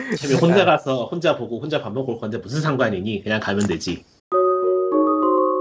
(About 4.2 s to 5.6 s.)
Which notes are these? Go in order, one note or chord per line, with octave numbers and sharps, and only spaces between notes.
F#4 C#5 D#6
F#4 A#4 C#5
D#4 G#4 C#5 C#6
D#6
F#4 C5 C6
C#6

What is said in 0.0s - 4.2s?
어차피 혼자 가서, 혼자 보고, 혼자 밥 먹고 올 건데 무슨 상관이니? 그냥 가면 되지.